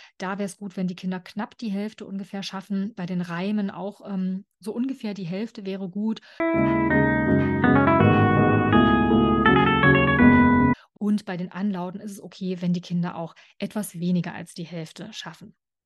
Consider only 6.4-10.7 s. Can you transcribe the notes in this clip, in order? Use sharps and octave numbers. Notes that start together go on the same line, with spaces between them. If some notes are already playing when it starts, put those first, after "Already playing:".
Already playing: E4
D#2 C#3 G#3
D#2 C#3 G#3 D#4
F#2 C#3 G#3
F#2 C#3 G#3 B3
C#4
E4
A1 G#2 D#3 G#3 B3 F#4
A1 G#2 D#3 G#3 B3
C#2 B2 A3 E4 G#4
C#2 B2 A3 E4
D#2 C#3 F#3 A4
G#4
A4
D#2 C#3 F#3 C#5
C#5
C#5
F#1 E2 C#3 G#3 B4
C#3